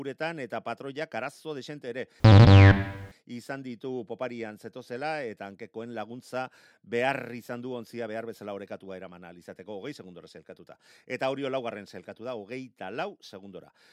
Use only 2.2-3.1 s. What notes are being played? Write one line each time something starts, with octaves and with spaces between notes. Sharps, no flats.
A2
G2
A#2
G2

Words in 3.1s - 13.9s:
izan ditu poparian zetozela, eta hankekoen laguntza behar izan du onzia behar bezala horrekatua eramana izateko, hogei segundora zailkatuta. Eta hori laugarren zailkatu da, hogei lau segundora.